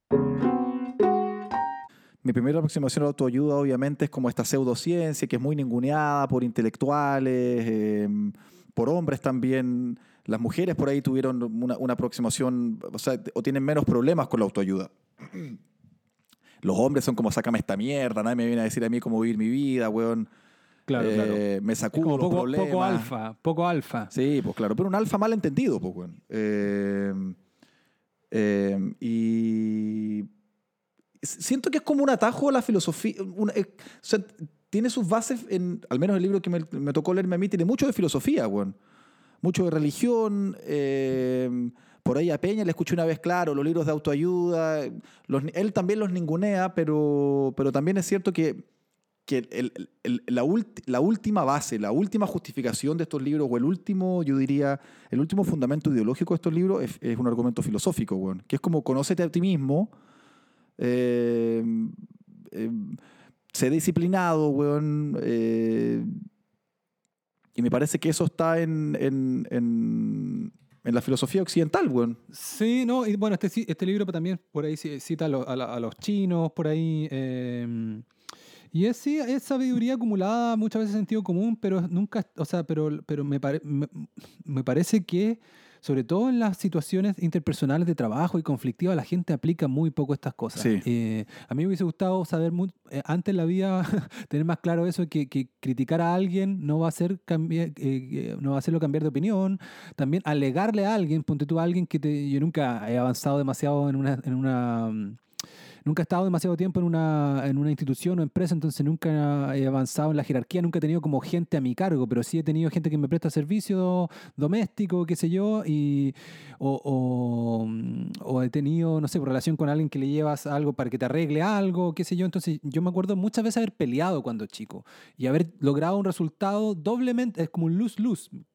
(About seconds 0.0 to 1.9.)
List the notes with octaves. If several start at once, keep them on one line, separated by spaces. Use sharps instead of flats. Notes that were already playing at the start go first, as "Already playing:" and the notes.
E2 C#3 G#3
B3 C4 F#4
G#3 F#4
G5 A#5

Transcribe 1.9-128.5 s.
mi primera aproximación a la autoayuda, obviamente, es como esta pseudociencia que es muy ninguneada por intelectuales, eh, por hombres también. Las mujeres por ahí tuvieron una, una aproximación, o sea, o tienen menos problemas con la autoayuda. Los hombres son como, sácame esta mierda, nadie me viene a decir a mí cómo vivir mi vida, weón. Claro, Eh, claro. Me Es sacudo los poco, problemas. poco alfa, poco alfa. Sí, pues claro, pero un alfa mal entendido, pues, weón. Eh, eh, y siento que es como un atajo a la filosofía. una- eh, o sea, tiene sus bases, en, al menos el libro que me, me tocó leerme a mí, tiene mucho de filosofía, weón. Mucho de religión. eh, por ahí a Peña le escuché una vez, claro, los libros de autoayuda. los- él también los ningunea, pero, pero también es cierto que, que el- el- la, ulti- la última base, la última justificación de estos libros, o el último, yo diría, el último fundamento ideológico de estos libros es, es un argumento filosófico, weón. Que es como conócete a ti mismo, eh, eh, sé disciplinado, weón. eh, y me parece que eso está en, en, en, la filosofía occidental, weón. Sí, no, y bueno, este, este libro también por ahí ci- cita a, lo- a a los chinos, por ahí. eh, y es, sí, es sabiduría acumulada, muchas veces sentido común, pero nunca, o sea, pero, pero me, me parece que, sobre todo en las situaciones interpersonales de trabajo y conflictivas, la gente aplica muy poco estas cosas. Sí. Eh, a mí me hubiese gustado saber mu- eh, antes en la vida, tener más claro eso, que, que criticar a alguien no va a hacer cambiar, eh, eh, no va a hacerlo cambiar de opinión. También alegarle a alguien, ponte tú a alguien que te, yo nunca he avanzado demasiado en una, en una mm, nunca he estado demasiado tiempo en una, en una institución o empresa, entonces nunca he avanzado en la jerarquía, nunca he tenido como gente a mi cargo, pero sí he tenido gente que me presta servicio doméstico, qué sé yo, y, o, o, o he tenido, no sé, relación con alguien que le llevas algo para que te arregle algo, qué sé yo. Entonces yo me acuerdo muchas veces haber peleado cuando chico y haber logrado un resultado doblemente, es como un luz-luz.